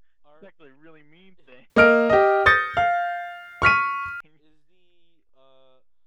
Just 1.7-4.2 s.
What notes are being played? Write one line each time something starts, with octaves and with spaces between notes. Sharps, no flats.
A#3 D#5 F6 D7
G4 D#5
D#6 G6 A6 A#6 C#7
F5
C#6 F6 B6 D#7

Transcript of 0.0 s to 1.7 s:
Are, She's actually a really mean thing.